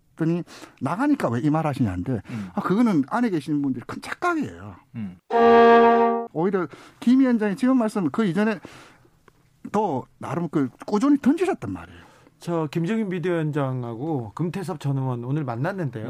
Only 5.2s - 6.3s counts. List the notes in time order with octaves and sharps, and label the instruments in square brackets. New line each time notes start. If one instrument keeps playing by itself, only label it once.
[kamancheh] A#3 G4